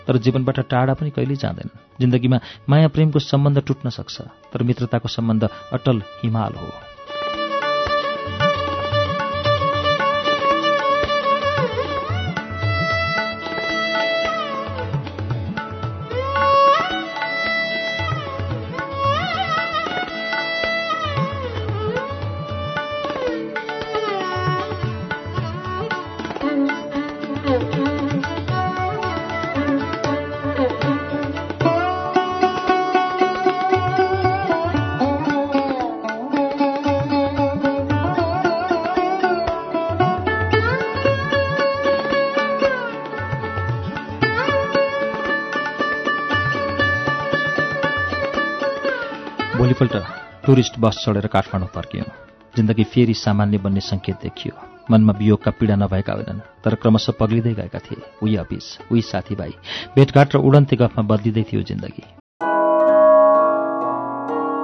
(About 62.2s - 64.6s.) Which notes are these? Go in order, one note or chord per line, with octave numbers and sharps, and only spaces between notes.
E3 G#3 C#4 B4
D#5
C#3 G#3 C#4 C#5
E3 A#3 C#4
B2 A#3 C#4
D#3 G#3 C#4 A#4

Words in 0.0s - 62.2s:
तर जीवनबाट टाढा पनि कहिल्यै जाँदैनन् जिन्दगीमा माया प्रेमको सम्बन्ध टुट्न सक्छ तर मित्रताको सम्बन्ध अटल हिमाल हो। टुरिस्ट बस चढेर काठमाडौँ फर्कियौँ जिन्दगी फेरि सामान्य बन्ने सङ्केत देखियो। मनमा वियोगका पीडा नभएका होइनन् तर क्रमशः पग्लिँदै गएका थिए। उही अफिस उही साथीभाइ। भेटघाट र उडन्ते गफमा बदलिँदै थियो जिन्दगी।